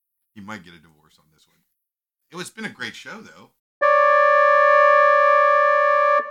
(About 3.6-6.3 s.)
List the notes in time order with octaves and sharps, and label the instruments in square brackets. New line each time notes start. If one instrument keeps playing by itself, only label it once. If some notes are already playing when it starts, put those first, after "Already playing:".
[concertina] C#5 D5